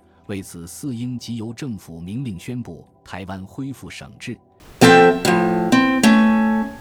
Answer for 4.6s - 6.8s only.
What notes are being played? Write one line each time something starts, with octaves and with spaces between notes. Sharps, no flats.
F3 C4 A4 E5 G5
A2 F3
C4
A3 C#4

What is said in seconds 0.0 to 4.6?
为此，四应即由政府明令宣布台湾恢复省制，